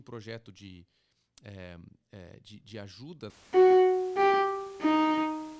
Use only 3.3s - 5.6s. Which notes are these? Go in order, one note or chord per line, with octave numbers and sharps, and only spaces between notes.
F#4
G4
D#4